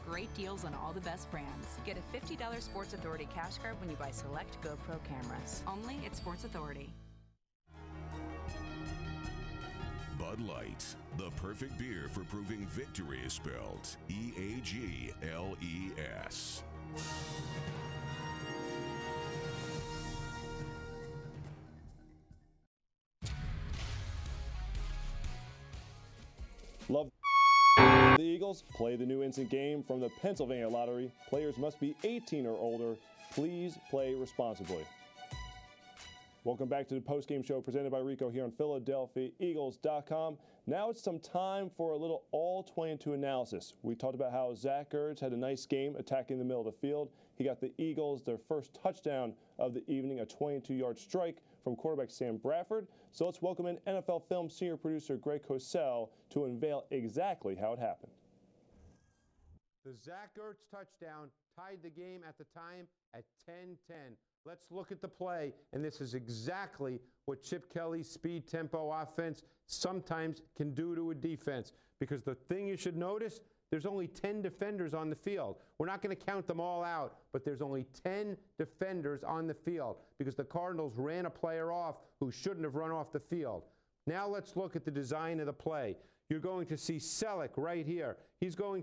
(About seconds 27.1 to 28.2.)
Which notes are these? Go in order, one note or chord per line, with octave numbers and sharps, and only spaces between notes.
C#6
G1 C2 C3